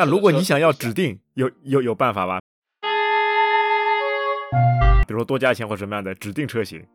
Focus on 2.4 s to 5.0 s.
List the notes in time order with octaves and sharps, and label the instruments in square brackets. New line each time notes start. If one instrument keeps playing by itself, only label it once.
[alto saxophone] G#4 [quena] A5
[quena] C#5
[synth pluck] B2 [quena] F5
[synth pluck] G1 [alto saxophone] G4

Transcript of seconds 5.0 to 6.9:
比如说多加钱或什么样的指定车型？